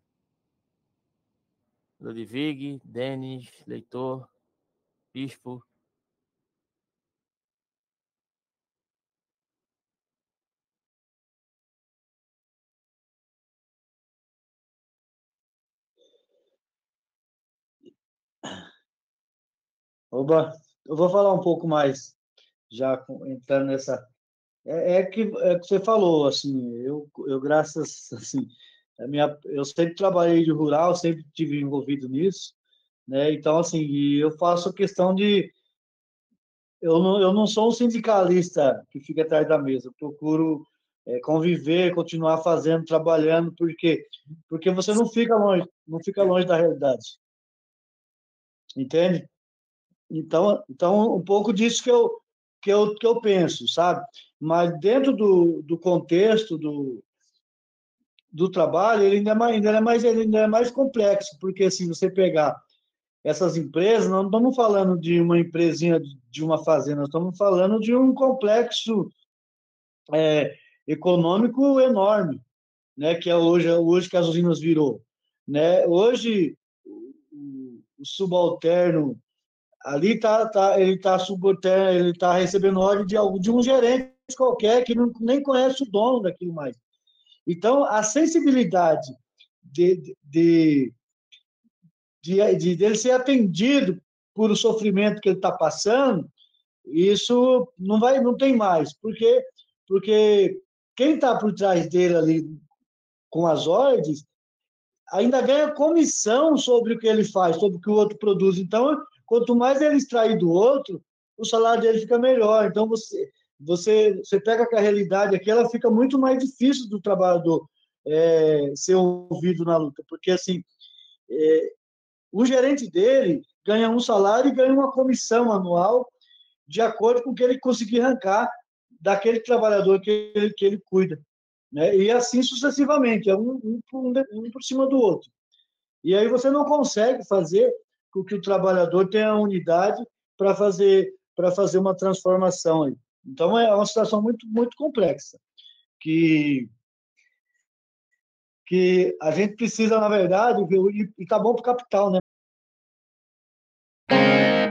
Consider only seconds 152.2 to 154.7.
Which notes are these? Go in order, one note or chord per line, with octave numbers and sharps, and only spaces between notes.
C#3 G#3 A#3 C4 D#4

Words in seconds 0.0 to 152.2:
Ludwig, Denis, Leitor, Bispo. Oba, eu vou falar um pouco mais, já entrando nessa. É, é, que, é que você falou, assim, eu, eu graças, assim, a minha, eu sempre trabalhei de rural, sempre tive envolvido nisso, né, então, assim, eu faço questão de, eu não, eu não sou um sindicalista que fica atrás da mesa, eu procuro é, conviver, continuar fazendo, trabalhando, porque porque você não fica longe, não fica longe da realidade, entende? Então, então um pouco disso que eu, que eu, que eu penso, sabe? Mas dentro do, do contexto do, do trabalho, ele ainda é mais, ainda é mais, ele ainda é mais complexo, porque assim, você pegar essas empresas, não estamos falando de uma empresinha de uma fazenda, estamos falando de um complexo é, econômico enorme, né, que é hoje, hoje que as usinas virou. Né? Hoje, o, o subalterno ali tá, tá, ele está subalterno, ele está recebendo ordem de, de um gerente qualquer que não, nem conhece o dono daquilo mais. Então, a sensibilidade de, de, de, de dele ser atendido por o sofrimento que ele está passando, isso não vai, não tem mais, porque porque quem está por trás dele ali com as ordens ainda ganha comissão sobre o que ele faz, sobre o que o outro produz. Então, Quanto mais ele extrair do outro, o salário dele fica melhor. Então, você, você, você pega que a realidade aqui, ela fica muito mais difícil do trabalhador é, ser ouvido na luta, porque, assim, é, o gerente dele ganha um salário e ganha uma comissão anual de acordo com o que ele conseguir arrancar daquele trabalhador que ele, que ele cuida. Né? E assim sucessivamente, é um, um, um, um por cima do outro. E aí você não consegue fazer com que o trabalhador tenha unidade para fazer para fazer uma transformação aí. Então é uma situação muito muito complexa que que a gente precisa na verdade e, e tá bom para o capital, né?